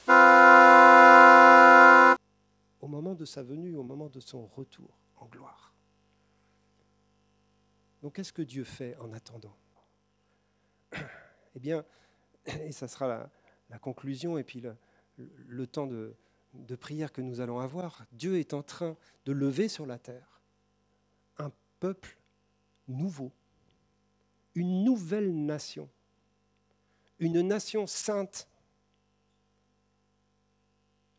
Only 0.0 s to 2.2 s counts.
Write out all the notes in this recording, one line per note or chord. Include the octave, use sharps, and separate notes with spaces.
C4 F4 B4 F5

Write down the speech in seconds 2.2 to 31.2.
au moment de sa venue, au moment de son retour en gloire. Donc qu'est-ce que Dieu fait en attendant? Eh bien, et ça sera la, conclusion et puis le, temps de, prière que nous allons avoir, Dieu est en train de lever sur la terre un peuple nouveau, une nouvelle nation, une nation sainte.